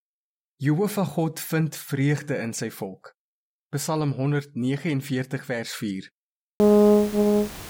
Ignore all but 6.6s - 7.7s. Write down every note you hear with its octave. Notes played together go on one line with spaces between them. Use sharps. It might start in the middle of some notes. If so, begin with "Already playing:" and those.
Already playing: G#3
G#3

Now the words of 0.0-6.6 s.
Jehovah God vind vreugde in sy volk. Psalm 149 vers 4.